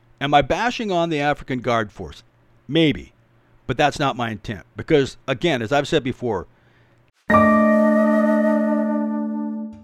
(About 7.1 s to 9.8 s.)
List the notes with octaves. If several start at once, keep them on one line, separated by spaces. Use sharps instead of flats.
A3 D4 D#5 D6 A#6